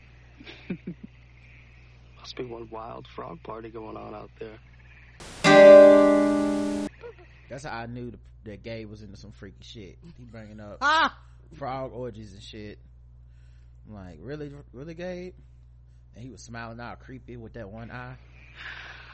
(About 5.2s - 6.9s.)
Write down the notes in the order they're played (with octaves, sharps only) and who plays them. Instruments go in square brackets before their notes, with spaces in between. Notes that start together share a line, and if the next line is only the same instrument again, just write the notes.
[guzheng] G#3 D4 G4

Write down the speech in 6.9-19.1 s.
That's how I knew the, that Gabe was into some freaky shit. He bringing up ah! frog orgies and shit. I'm like, really, really, Gabe? And he was smiling all creepy with that one eye.